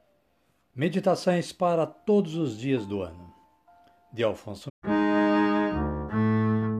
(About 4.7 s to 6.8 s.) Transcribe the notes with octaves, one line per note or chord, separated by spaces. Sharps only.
G#3 D#4
D2
A2 A3